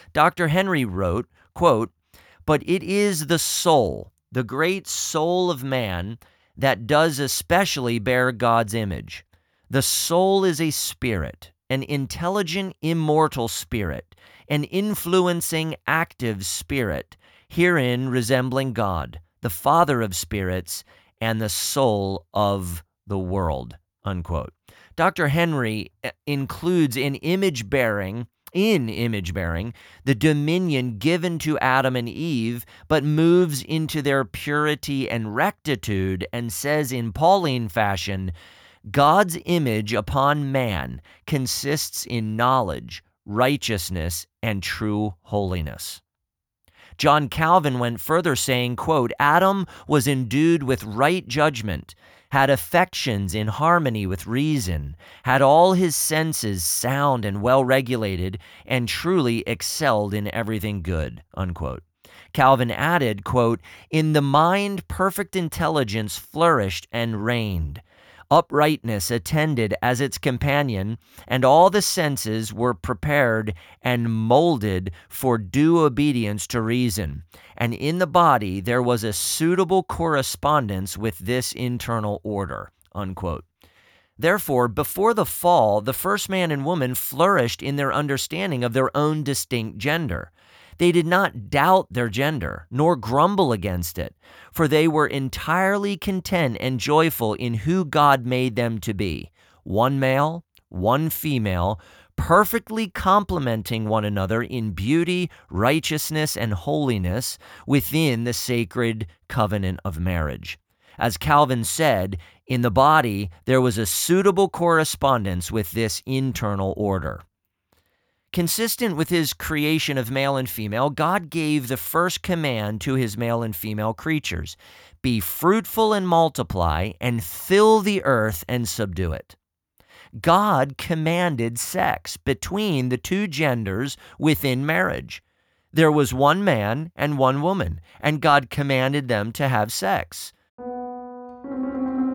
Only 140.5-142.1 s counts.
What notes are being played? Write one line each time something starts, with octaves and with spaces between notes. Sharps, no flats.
B3
C#4
C4
C#4
C4
C4
C4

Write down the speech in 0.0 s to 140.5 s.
Dr. Henry wrote, quote, But it is the soul, the great soul of man, that does especially bear God's image. The soul is a spirit, an intelligent, immortal spirit, an influencing, active spirit, herein resembling God, the Father of spirits, and the soul of the world. Unquote. Dr. Henry uh, includes in image bearing in image bearing, the dominion given to Adam and Eve, but moves into their purity and rectitude and says in Pauline fashion, God's image upon man consists in knowledge, righteousness, and true holiness. John Calvin went further saying, quote, Adam was endued with right judgment, had affections in harmony with reason, had all his senses sound and well regulated, and truly excelled in everything good, unquote. Calvin added, quote, In the mind perfect intelligence flourished and reigned uprightness attended as its companion, and all the senses were prepared and molded for due obedience to reason. And in the body there was a suitable correspondence with this internal order. Unquote. Therefore, before the fall, the first man and woman flourished in their understanding of their own distinct gender. They did not doubt their gender, nor grumble against it, for they were entirely content and joyful in who God made them to be one male, one female, perfectly complementing one another in beauty, righteousness, and holiness within the sacred covenant of marriage. As Calvin said, in the body there was a suitable correspondence with this internal order. Consistent with his creation of male and female, God gave the first command to his male and female creatures Be fruitful and multiply, and fill the earth and subdue it. God commanded sex between the two genders within marriage. There was one man and one woman, and God commanded them to have sex,